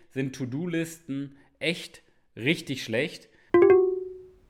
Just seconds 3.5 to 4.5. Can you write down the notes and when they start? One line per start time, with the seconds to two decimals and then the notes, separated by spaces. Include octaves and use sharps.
3.54 F4
3.62 G4
3.70 F#4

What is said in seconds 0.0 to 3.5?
sind To-Do-Listen echt richtig schlecht,